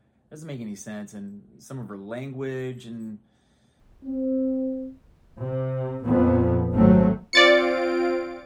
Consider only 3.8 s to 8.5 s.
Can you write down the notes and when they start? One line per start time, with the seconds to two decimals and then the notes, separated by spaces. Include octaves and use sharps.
4.04 C4
5.39 C3
6.04 F2 A#2 B3
6.72 G#1 D#2 F#3 A3 C4
7.33 C4 F4 D5 A6 C#7 D7